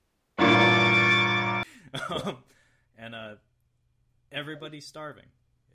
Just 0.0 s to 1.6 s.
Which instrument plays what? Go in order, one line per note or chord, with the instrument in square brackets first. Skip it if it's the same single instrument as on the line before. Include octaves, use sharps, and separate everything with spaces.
[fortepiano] A1 G2 A#2 [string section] C#6 D6 A6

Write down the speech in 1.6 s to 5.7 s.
um, and uh, everybody's starving.